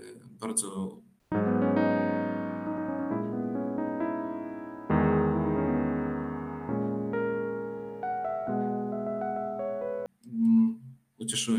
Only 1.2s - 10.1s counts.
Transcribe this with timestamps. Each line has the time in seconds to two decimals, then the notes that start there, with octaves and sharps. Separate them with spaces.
1.32 F#3 D#4
1.34 G#2
1.47 B3
1.62 C#4
1.76 D#4
2.67 D#4
2.78 D#4
2.88 C#4
2.99 C#4
3.10 A#2 G#3 E4
3.33 B3
3.55 C#4
3.78 D#4
4.00 E4
4.90 E2 D#3 G#3
5.34 E4
5.46 D#4
5.56 C#4
5.68 B3
6.69 A#2 G#3 C#4
7.13 A#4
8.03 F#5
8.25 E5
8.47 B2 G#3 F#5
8.92 E5
9.06 E5
9.21 F#5
9.36 E5
9.59 C#5
9.81 B4